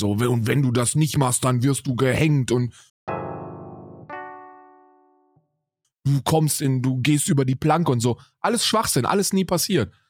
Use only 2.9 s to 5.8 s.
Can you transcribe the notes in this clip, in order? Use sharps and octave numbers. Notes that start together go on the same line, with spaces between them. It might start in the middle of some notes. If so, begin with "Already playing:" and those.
G#1 F2 C3 F#3 E5 G#5
D4 F#4